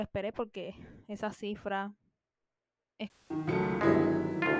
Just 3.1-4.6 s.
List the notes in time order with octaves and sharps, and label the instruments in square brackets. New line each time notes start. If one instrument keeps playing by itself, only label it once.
[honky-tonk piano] D#3
[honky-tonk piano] C#2 C#7 [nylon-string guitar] D#3 F#3 A3
[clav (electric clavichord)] G1 G#3 [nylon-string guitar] D#3 F#3 [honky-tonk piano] E3 E4
[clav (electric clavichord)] D2 F4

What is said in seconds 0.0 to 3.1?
lo esperé porque esa cifra es